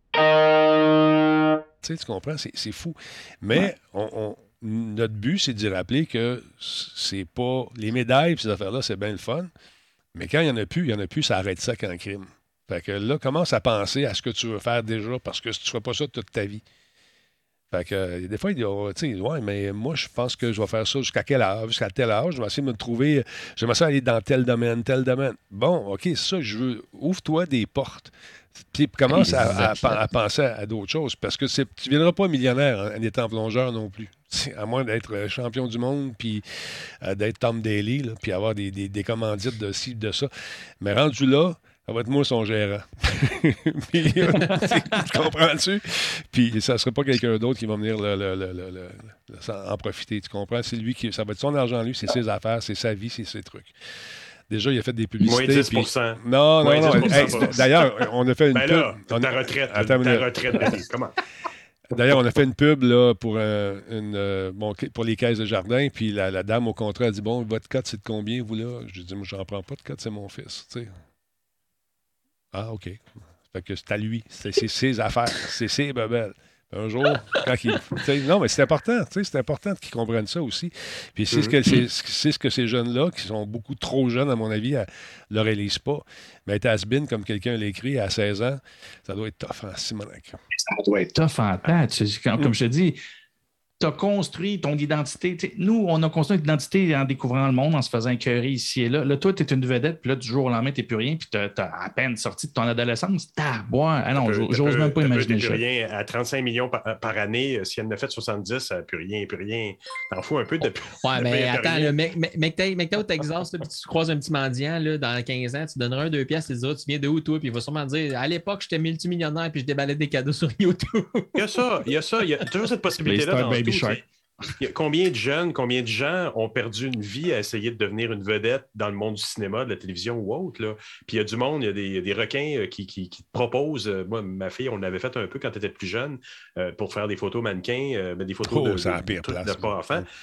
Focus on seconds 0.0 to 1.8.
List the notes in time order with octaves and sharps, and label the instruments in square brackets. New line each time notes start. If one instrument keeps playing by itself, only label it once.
[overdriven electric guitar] D#4 A#4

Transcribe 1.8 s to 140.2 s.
Tu comprends? C'est fou. Mais on, notre but, c'est de rappeler que c'est pas. Les médailles ces affaires-là, c'est bien le fun. Mais quand il n'y en a plus, il n'y en a plus, ça arrête ça qu'un crime. Fait que là, commence à penser à ce que tu veux faire déjà, parce que si tu ne fais pas ça toute ta vie. Fait que euh, des fois, il dit, oh, ouais, mais moi, je pense que je vais faire ça jusqu'à quel âge, jusqu'à tel âge. Je vais essayer de me trouver, j'aimerais ça aller dans tel domaine, tel domaine. Bon, OK, c'est ça, je veux, ouvre-toi des portes. Puis commence à, penser à, d'autres choses, parce que tu ne viendras pas millionnaire en, étant plongeur non plus. À moins d'être euh, champion du monde, puis euh, d'être Tom Daly, puis avoir des, des, des commandites de ci, de ça. Mais rendu là, ça va être moi son gérant. puis, tu comprends-tu? Puis ça ne sera pas quelqu'un d'autre qui va venir en profiter. Tu comprends? C'est lui qui. Ça va être son argent, lui, c'est ses affaires, c'est sa vie, c'est ses trucs. Déjà, il a fait des publicités. Moins 10 puis... Non, non, non. D'ailleurs, on a fait une ben là, pub. Ta retraite. ta retraite, comment? D'ailleurs, on a fait une pub là, pour, euh, une, euh, bon, pour les caisses de jardin, puis la, dame au contrat a dit Bon, votre cote, c'est de combien, vous là? Je dis Moi, j'en prends pas de cote, c'est mon fils. Tu sais. Ah, OK. Fait que c'est à lui. C'est ses affaires. C'est ses bebelles. Un jour, quand ils, non, mais c'est important, c'est important qu'ils comprennent ça aussi. Puis c'est ce, que, c'est, ce que ces jeunes-là, qui sont beaucoup trop jeunes, à mon avis, ne réalisent pas. Mais être has comme quelqu'un l'écrit à 16 ans, ça doit être tough en Simonac. Ça doit être tough en tête. Comme je te dis, tu as construit ton identité. nous, on a construit notre identité en découvrant le monde, en se faisant écœurer ici et là. Là, toi, tu es une vedette, puis là, du jour au lendemain, tu plus rien, puis tu as, à peine sorti de ton adolescence. T'as boire. Ah non, j'ose même pas imaginer ça. rien. À 35 millions par, année, euh, si elle ne fait 70, ça n'a plus rien, plus rien. T'en fous un peu de. Ouais, mais attends, le mec, mec, t'es au Texas, puis tu croises un petit mendiant là, dans 15 ans, tu donneras un, deux pièces, tu diras, tu viens de où, toi, puis il va sûrement dire, à l'époque, j'étais multimillionnaire, puis je déballais des cadeaux sur YouTube. Il y a ça, il y a ça, il y a toujours cette possibilité-là. Combien de jeunes, combien de gens ont perdu une vie à essayer de devenir une vedette dans le monde du cinéma, de la télévision ou autre? Là? Puis il y a du monde, il y a des, requins euh, qui, qui, te proposent. Euh, moi, ma fille, on l'avait fait un peu quand elle était plus jeune euh, pour faire des photos mannequins, ben, des photos oh, de, de, de, pas